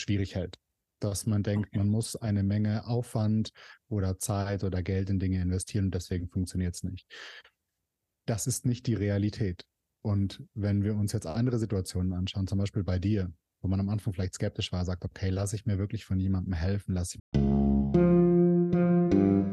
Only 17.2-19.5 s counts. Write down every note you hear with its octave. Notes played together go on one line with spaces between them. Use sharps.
C#2
F3
F3
G2